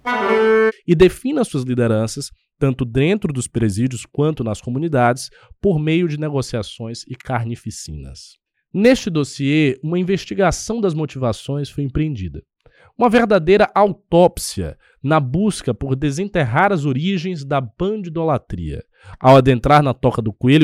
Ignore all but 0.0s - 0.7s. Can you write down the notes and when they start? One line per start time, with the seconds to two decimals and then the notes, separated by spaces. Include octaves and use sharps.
0.05 B3
0.13 A3
0.21 G3
0.29 A3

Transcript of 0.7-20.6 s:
e defina suas lideranças, tanto dentro dos presídios quanto nas comunidades, por meio de negociações e carnificinas. Neste dossiê, uma investigação das motivações foi empreendida. Uma verdadeira autópsia na busca por desenterrar as origens da bandidolatria. Ao adentrar na toca do coelho